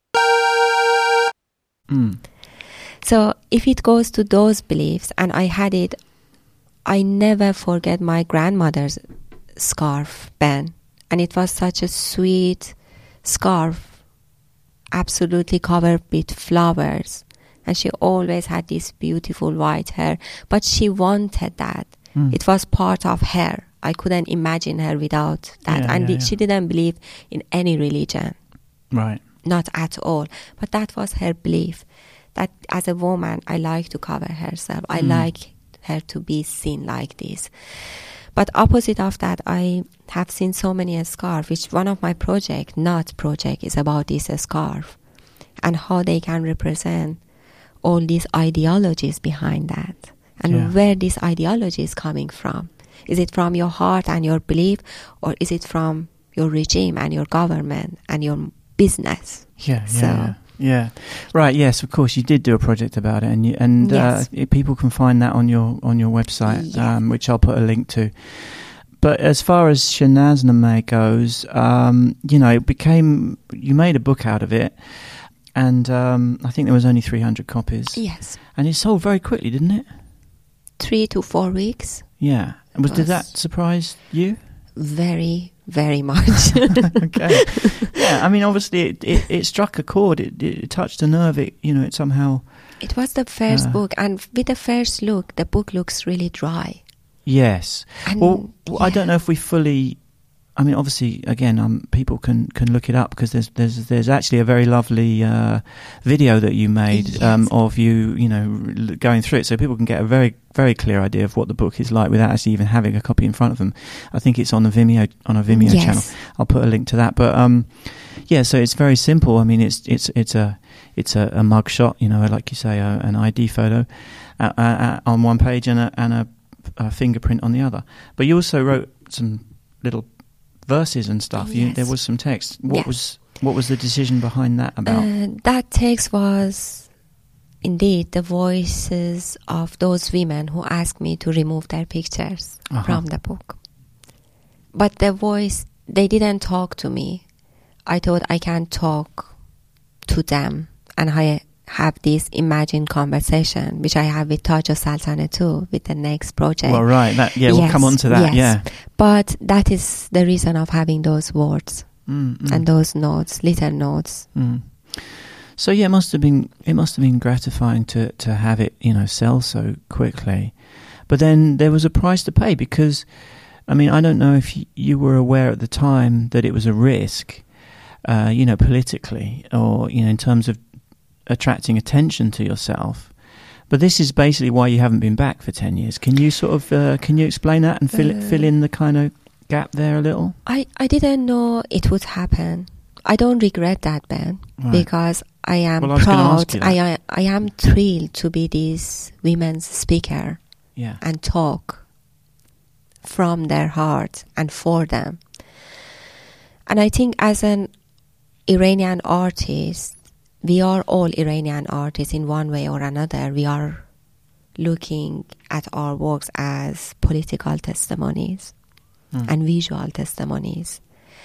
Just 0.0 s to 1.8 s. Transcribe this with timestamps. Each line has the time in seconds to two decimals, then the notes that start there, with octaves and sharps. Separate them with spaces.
0.15 A#4 G5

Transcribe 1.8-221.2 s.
Mm. So if it goes to those beliefs, and I had it, I never forget my grandmother's scarf, Ben, and it was such a sweet scarf, absolutely covered with flowers, and she always had this beautiful white hair, but she wanted that. Mm. It was part of her. I couldn't imagine her without that, Yeah, and yeah, she didn't believe in any religion right. not at all. But that was her belief that as a woman, I like to cover herself. I Mm. like her to be seen like this. But opposite of that, I have seen so many a scarf, which one of my project, not project, is about this scarf and how they can represent all these ideologies behind that and Yeah. where this ideology is coming from. Is it from your heart and your belief, or is it from your regime and your government and your business? Yeah, yeah, So- yeah, yeah. Right. Yes, of course. You did do a project about it, and you, and Yes. uh, people can find that on your on your website, Yeah. um, which I'll put a link to. But as far as Shanazname goes, um, you know, it became you made a book out of it, and um, I think there was only three hundred copies, Yes, and it sold very quickly, didn't it? Three to four weeks. Yeah. And was, did that surprise you? Very, very much. okay. Yeah, I mean, obviously, it, it, it struck a chord. It, it touched a nerve. It you know, it somehow. it was the first Yeah. book, and with the first look, the book looks really dry. Yes. And Well, well, I don't know if we fully. I mean, obviously, again, um, people can, can look it up because there's there's there's actually a very lovely uh, video that you made um, of you, you know, going through it, so people can get a very very clear idea of what the book is like without actually even having a copy in front of them. I think it's on the Vimeo on a Vimeo yes. channel. I'll put a link to that. But um, yeah, so it's very simple. I mean, it's it's it's a it's a, a mug shot, you know, like you say, a, an ID photo uh, uh, on one page and a and a, a fingerprint on the other. But you also wrote some little verses and stuff. You, there was some text. What was what was the decision behind that about? Uh, that text was indeed the voices of those women who asked me to remove their pictures Uh-huh. from the book. But the voice, they didn't talk to me. I thought I can't talk to them and I have this imagined conversation, which I have with Taj Saltaneh too, with the next project. well, right. That yeah, we'll come on to that. yes. Yeah. But that is the reason of having those words Mm, mm. and those notes, little notes. Mm. So yeah, it must have been it must have been gratifying to to have it you know sell so quickly, but then there was a price to pay because, I mean, I don't know if you were aware at the time that it was a risk, uh, you know, politically or you know in terms of attracting attention to yourself. But this is basically why you haven't been back for ten years. Can you sort of uh, can you explain that and fill Uh, fill in the kind of gap there a little? I, I didn't know it would happen. I don't regret that, Ben, Right. because I am Well, I was gonna ask proud. I, I I am thrilled to be this women's speaker Yeah. and talk from their heart and for them. And I think as an Iranian artist, we are all Iranian artists in one way or another. We are looking at our works as political testimonies Mm. and visual testimonies.